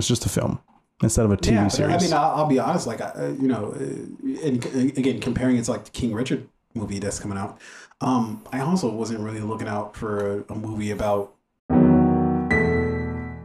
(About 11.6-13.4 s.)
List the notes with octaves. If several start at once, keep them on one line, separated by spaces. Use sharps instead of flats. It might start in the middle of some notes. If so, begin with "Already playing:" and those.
E2 D#3 F#3 B3
E2 B2 A3 B6